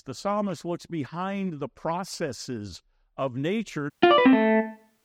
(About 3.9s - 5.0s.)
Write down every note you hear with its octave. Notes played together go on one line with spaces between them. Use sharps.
F4
D5
B4
C4
A3